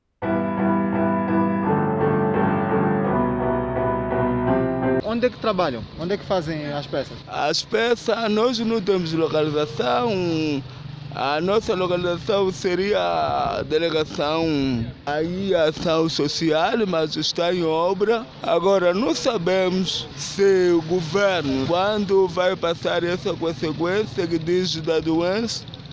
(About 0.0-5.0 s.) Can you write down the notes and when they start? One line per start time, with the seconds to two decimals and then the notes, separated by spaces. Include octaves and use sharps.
0.22 G2 E3 B3 E4
0.57 G2 E3 B3 E4
0.92 G2 E3 B3 E4
1.28 G2 E3 B3 E4
1.63 A1 G2 D3 F3 A3
1.98 A1 G2 D3 F3 A3
2.34 A1 G2 D3 F3 A3
2.69 A1 G2 D3 F3 A3
3.04 C2 B2 B3
3.40 C2 B2 B3
3.75 C2 B2 B3
4.10 C2 B2 B3
4.46 C3 F3 C4 G4
4.82 C3 F3 C4 G4